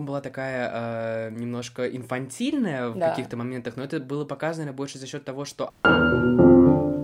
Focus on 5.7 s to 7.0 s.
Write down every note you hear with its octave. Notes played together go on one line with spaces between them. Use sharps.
E2 F6
B2
F2
D3